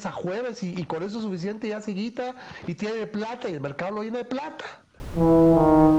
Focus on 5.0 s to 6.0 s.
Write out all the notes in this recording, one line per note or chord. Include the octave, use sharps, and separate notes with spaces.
E3
D#3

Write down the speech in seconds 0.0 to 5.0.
a jueves y, con eso es suficiente ya se guita y tiene plata y el mercado lo llena de plata.